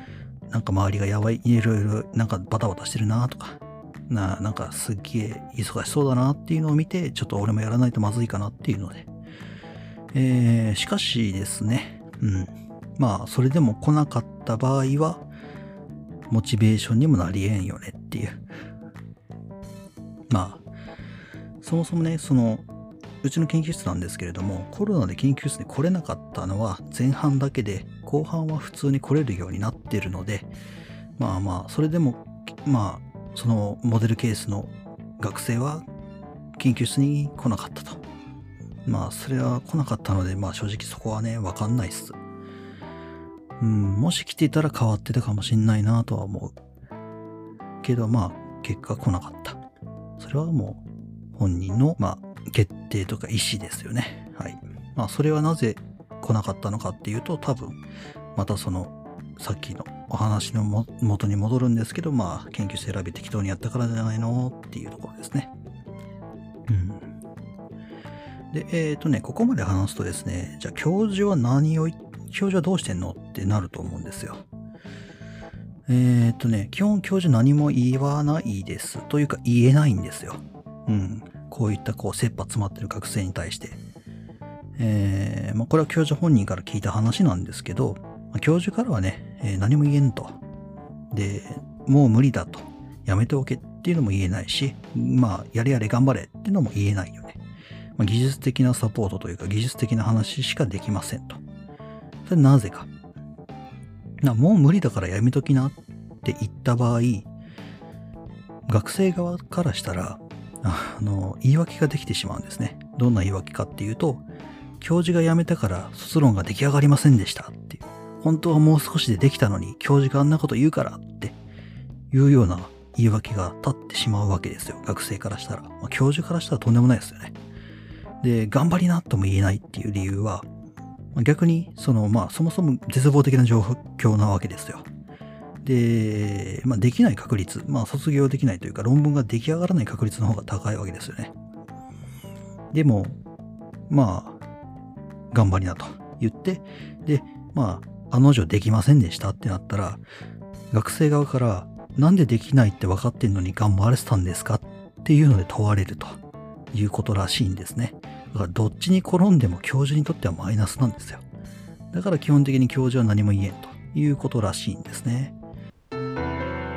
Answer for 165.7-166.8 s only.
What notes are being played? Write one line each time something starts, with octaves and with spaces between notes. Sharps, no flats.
C3 A4
E2 B4
F#3 C5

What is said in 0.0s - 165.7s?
う。なんか周りがやばい、いろいろなんかバタバタしてるなとか、な、なんかすっげえ忙しそうだなっていうのを見て、ちょっと俺もやらないとまずいかなっていうので。えー、しかしですね、うん。まあ、それでも来なかった場合は、モチベーションにもなりえんよねっていう。まあ、そもそもね、その、うちの研究室なんですけれども、コロナで研究室に来れなかったのは前半だけで、後半は普通に来れるようになってるので、まあまあ、それでも、まあ、そのモデルケースの学生は研究室に来なかったと。まあ、それは来なかったので、まあ正直そこはね、わかんないっす。うん、もし来ていたら変わってたかもしんないなとは思う。けどまあ、結果来なかった。それはもう本人の、まあ、決定とか意思ですよね。はい。まあ、それはなぜ来なかったのかっていうと、多分、またそのさっきのお話のも元に戻るんですけど、まあ、研究室選び適当にやったからじゃないの？っていうところですね。うん。で、えっ、ー、とね、ここまで話すとですね、じゃあ教授は何を、教授はどうしてんの？ってなると思うんですよ。えっ、ー、とね、基本教授何も言わないです。というか言えないんですよ。うん。こういったこう、切羽詰まってる学生に対して。えー、まあこれは教授本人から聞いた話なんですけど、ま、教授からはね、えー、何も言えんと。で、もう無理だと。やめておけっていうのも言えないし、まあ、やれやれ頑張れっていうのも言えないよね。まあ、技術的なサポートというか、技術的な話しかできませんと。それなぜか。なもう無理だからやめときなって言った場合、学生側からしたら、あの、言い訳ができてしまうんですね。どんな言い訳かっていうと、教授が辞めたから卒論が出来上がりませんでした。本当はもう少しでできたのに教授があんなこと言うからっていうような言い訳が立ってしまうわけですよ。学生からしたら。まあ、教授からしたらとんでもないですよね。で、頑張りなとも言えないっていう理由は、まあ逆に、その、まあ、そもそも絶望的な状況なわけですよ。で、まあ、できない確率、まあ、卒業できないというか、論文が出来上がらない確率の方が高いわけですよね。でも、まあ、頑張りなと言って、で、まあ、案の定できませんでしたってなったら、学生側からなんでできないって分かってんのに頑張らせたんですかっていうので問われるということらしいんですね。だからどっちに転んでも教授にとってはマイナスなんですよ。だから基本的に教授は何も言えんということらしいんですね。